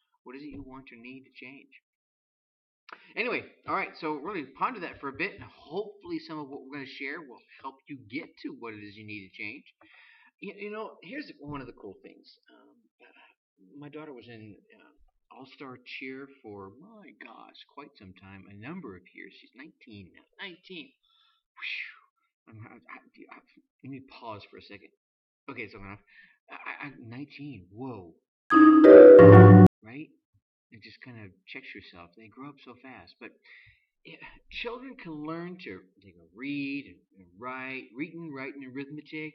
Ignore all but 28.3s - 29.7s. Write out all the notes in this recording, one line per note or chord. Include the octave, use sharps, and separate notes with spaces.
C#4 D#4 E4 D#6 G#6
F4 G4 A#4 B4 C#5 D#5
G#2 F3 D4 F4 C#6 A#6
F#3 F#4 F#5 C#6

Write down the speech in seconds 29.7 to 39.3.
right? It just kind of checks yourself. They grow up so fast. But yeah, children can learn to they can read and, and write, reading, writing, and arithmetic,